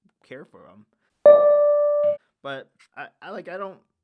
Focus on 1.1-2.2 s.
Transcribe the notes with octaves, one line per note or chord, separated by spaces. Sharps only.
D5